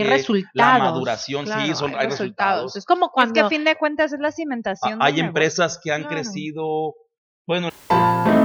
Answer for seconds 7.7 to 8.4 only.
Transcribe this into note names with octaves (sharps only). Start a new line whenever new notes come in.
A#2 F3 A#3 A5 B5
E3 A3 C4 D#4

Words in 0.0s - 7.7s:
resultados. la maduración, sí, claro, son, hay resultados. Es como Es cuando. que a fin de cuentas es la cimentación. Del Hay negocio. empresas que han Claro. crecido, bueno,